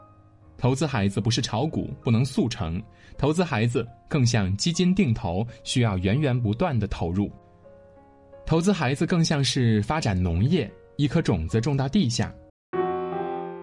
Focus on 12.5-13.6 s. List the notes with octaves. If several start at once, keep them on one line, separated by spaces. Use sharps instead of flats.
F2 F#4
F3 G4